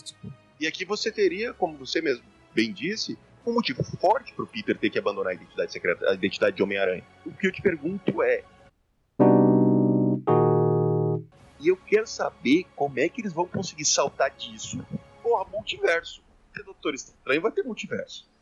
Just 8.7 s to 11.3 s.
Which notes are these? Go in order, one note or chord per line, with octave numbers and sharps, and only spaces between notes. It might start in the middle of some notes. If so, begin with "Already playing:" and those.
C3 G3 B3 D4 D#4 F#4
A#2 D#3 D#4 F#4 G#4